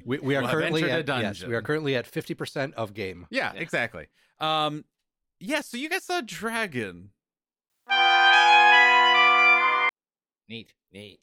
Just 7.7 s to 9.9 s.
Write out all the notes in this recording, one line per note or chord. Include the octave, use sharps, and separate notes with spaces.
B3 F4 G5
G#5
B5
D6
B3 D#4 G4 C6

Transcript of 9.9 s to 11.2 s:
Neat. Neat.